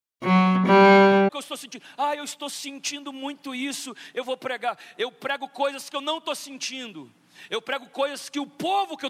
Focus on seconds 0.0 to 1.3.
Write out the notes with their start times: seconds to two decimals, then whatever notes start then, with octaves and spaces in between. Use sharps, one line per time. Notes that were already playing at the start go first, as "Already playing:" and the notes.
0.24 F#3
0.66 G3